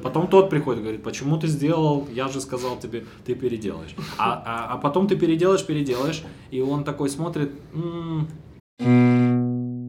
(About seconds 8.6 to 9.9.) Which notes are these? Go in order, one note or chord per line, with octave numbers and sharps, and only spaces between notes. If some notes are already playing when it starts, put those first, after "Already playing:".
B2